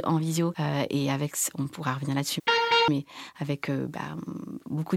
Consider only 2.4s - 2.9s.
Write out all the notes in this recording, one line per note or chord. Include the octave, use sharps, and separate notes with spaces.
A#4
A#4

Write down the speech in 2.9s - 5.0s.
mais avec bah, beaucoup